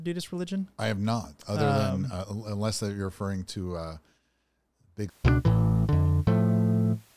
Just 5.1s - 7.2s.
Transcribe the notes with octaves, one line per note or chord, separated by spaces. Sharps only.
C#2 B2 G#3 D4
A1 A2 E3
F2 D3
A2 F3 A3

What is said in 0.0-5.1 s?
the dudeist religion? I have not, other Um, than uh, unless that you're referring to uh, Big